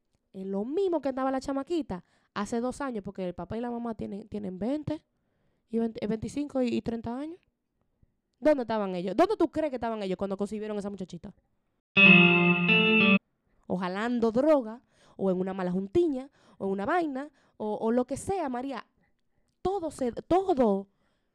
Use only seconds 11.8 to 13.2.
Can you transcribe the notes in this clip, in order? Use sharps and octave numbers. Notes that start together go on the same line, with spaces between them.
G3
F3
A3
G3